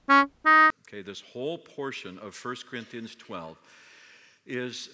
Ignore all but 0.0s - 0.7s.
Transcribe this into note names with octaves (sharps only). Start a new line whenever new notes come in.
C#4
D#4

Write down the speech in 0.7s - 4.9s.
Okay, this whole portion of 1 Corinthians 12 is